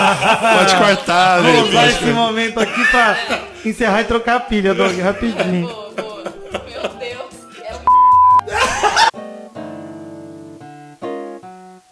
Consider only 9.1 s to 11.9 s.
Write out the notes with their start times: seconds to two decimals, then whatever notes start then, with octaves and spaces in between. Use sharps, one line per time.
9.14 G3 A3 B3 D#5
9.55 G2 D3 E3 A3 C4 D#4
10.60 D3
11.01 G#3 C#4 D#4 F4 A#4 D#5
11.43 F#3